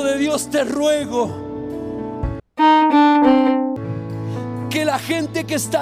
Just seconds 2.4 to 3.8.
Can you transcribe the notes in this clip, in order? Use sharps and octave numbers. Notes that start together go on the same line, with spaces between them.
D#4
D4
C4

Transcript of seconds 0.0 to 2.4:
de Dios, te ruego